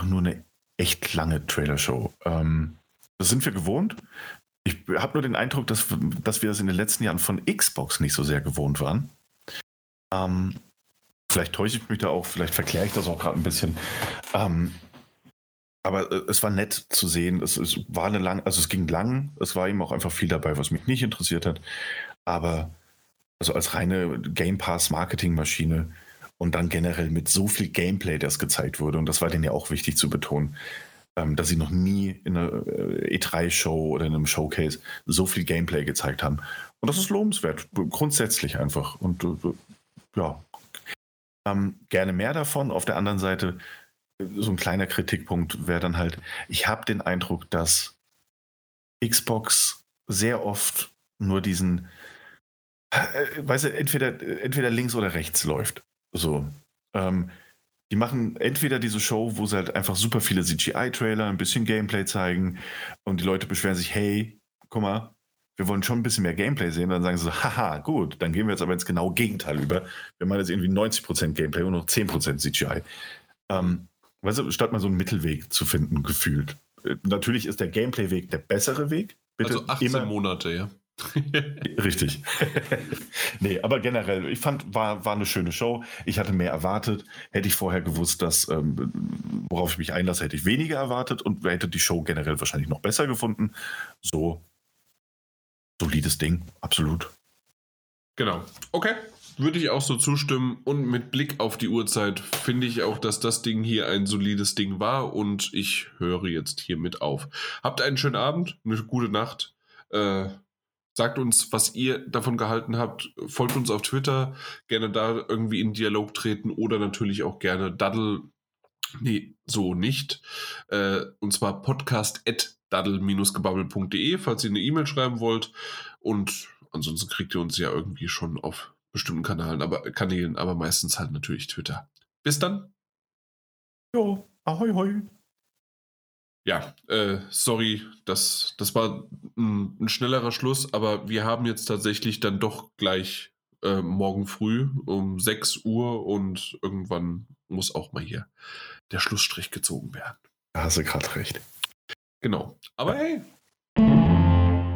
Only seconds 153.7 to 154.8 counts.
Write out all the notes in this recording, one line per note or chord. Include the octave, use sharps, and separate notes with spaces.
A3
C#3
E3
F2